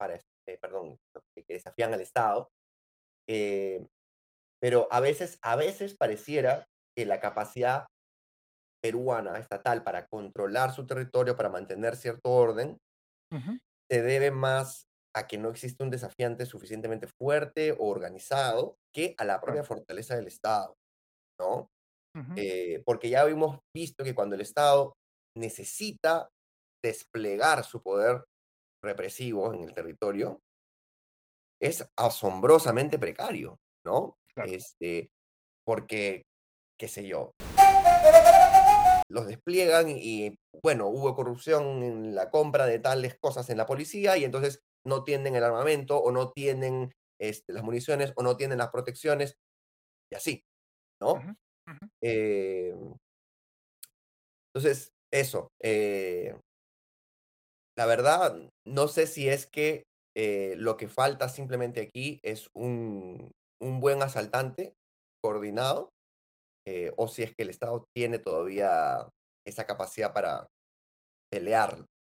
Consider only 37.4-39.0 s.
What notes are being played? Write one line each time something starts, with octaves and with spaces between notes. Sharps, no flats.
G5
F5
D#5
E5
F5
G5
F#5
G5
G#5
F#5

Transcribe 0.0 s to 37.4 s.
para, este, perdón, que que desafían al Estado, eh, pero a veces a veces pareciera que la capacidad peruana estatal para controlar su territorio, para mantener cierto orden, se debe más a que no existe un desafiante suficientemente fuerte o organizado que a la propia fortaleza del Estado, ¿no? Eh, porque ya hemos visto que cuando el Estado necesita desplegar su poder represivo en el territorio, es asombrosamente precario, ¿no? Claro, Este, porque, qué sé yo,